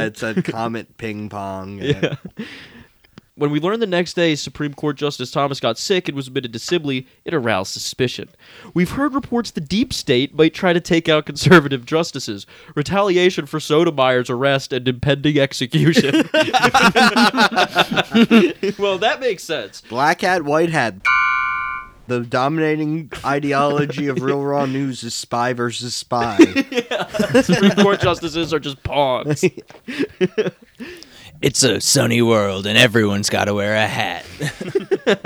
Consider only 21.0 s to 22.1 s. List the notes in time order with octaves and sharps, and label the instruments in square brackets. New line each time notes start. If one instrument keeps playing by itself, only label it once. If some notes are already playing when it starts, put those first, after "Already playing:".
[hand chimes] C6 D6 F6 F#6 C#7 D7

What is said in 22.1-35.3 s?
The dominating ideology of Real Raw News is spy versus spy. Supreme Court justices are just pawns. It's a sunny world, and everyone's got to wear a hat.